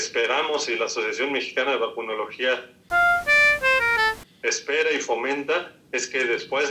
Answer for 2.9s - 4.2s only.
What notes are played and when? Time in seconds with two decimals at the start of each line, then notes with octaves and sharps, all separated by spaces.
2.92 F5
3.28 D5
3.63 C5
3.80 A#4
3.97 A4